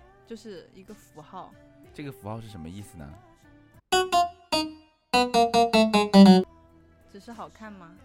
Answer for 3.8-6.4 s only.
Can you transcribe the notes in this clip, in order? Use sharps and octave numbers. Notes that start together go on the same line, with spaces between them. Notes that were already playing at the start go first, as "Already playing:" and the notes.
F#4
F4
D#4
B3
A#3
A#3
A3
G#3
G3
F#3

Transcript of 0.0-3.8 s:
就是一个符号。这个符号是什么意思呢？